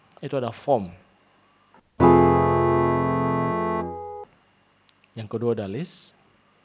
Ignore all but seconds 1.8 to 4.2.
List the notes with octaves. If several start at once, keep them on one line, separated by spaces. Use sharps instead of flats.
F2 C3 A3 F4 G#4 A4 B4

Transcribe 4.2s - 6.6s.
Yang kedua ada list.